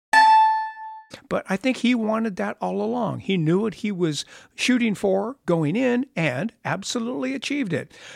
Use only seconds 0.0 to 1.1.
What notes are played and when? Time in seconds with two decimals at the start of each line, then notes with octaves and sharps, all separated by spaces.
0.13 A5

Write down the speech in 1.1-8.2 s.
but I think he wanted that all along. He knew what he was shooting for going in and absolutely achieved it.